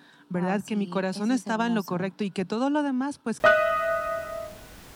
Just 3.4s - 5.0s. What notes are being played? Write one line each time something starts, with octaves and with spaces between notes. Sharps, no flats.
D#5 E5 D#6 F#6